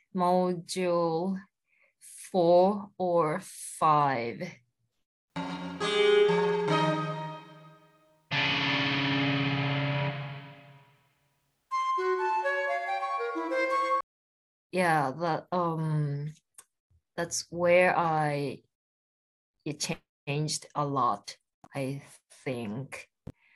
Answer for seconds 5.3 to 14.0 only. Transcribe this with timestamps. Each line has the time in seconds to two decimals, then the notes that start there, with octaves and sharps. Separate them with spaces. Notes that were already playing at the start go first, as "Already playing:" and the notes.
5.36 F2
5.80 G#3 G4 G#4
6.28 F3
6.68 D#3 D#4 D#5
8.32 C#3 D4
11.72 C6
11.98 F#4
12.19 A5
12.44 C#5
12.69 F5
12.87 G5
13.01 C#6
13.19 A#4
13.35 E4
13.50 C5
13.71 C#6